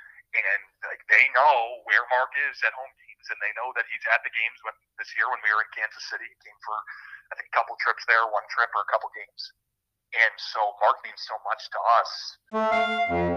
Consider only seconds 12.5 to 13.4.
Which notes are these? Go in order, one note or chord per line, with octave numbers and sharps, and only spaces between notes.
A3
F5
F2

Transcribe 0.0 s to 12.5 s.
and like they know where Mark is at home games, and they know that he's at the games when this year when we were in Kansas City. He came for I think a couple trips there, one trip or a couple games, and so Mark means so much to us.